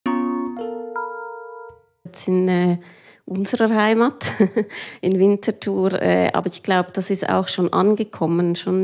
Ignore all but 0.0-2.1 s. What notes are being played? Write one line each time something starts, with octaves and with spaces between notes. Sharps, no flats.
B3 C#4 F4 A#5 C#6
A4 A#4 F5
A#5 B5 F6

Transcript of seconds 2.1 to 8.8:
jetzt in äh, unserer Heimat, in Winterthur. Äh, aber ich glaube, das ist auch schon angekommen, schon